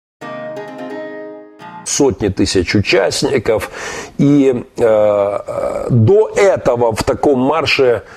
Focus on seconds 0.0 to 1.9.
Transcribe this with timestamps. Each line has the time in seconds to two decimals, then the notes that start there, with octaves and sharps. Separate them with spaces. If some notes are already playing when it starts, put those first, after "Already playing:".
0.21 C3 D#3 G#3 A#3 D#4
0.56 D#4 G#4
0.68 C4
0.78 C4 F4
0.90 D#4 G#4
1.59 A#2 F3 G#3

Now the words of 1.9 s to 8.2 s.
сотни тысяч участников. И э, э до этого в таком марше